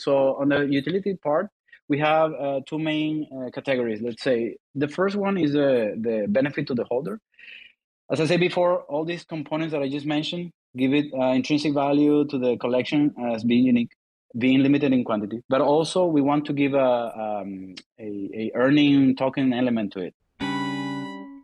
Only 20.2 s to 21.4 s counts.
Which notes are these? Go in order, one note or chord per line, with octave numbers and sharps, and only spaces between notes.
C#3 G3 C#4 D4 B4 B5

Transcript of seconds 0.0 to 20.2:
So on the utility part, we have uh, two main uh, categories. Let's say the first one is uh, the benefit to the holder. As I said before, all these components that I just mentioned give it uh, intrinsic value to the collection as being unique, being limited in quantity. But also, we want to give a, um, a, a earning token element to it.